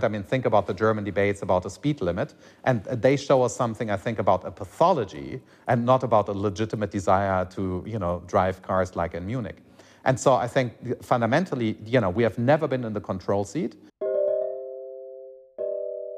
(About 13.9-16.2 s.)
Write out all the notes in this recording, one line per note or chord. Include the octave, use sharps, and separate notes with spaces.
G4 C5 D#5
D5
D#5
E5
G4 B4 D5 D#5